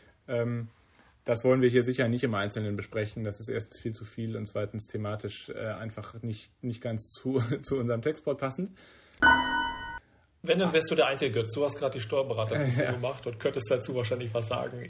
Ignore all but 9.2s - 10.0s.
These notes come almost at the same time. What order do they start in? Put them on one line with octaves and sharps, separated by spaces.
F#6 A#5 B5